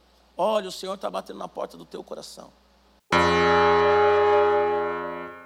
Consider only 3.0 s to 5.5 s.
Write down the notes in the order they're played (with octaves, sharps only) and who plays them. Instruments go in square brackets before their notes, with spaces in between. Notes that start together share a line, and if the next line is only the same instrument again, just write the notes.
[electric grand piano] F2 [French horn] G#4 [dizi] D5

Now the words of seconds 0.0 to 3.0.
Olha, o Senhor está batendo na porta do teu coração.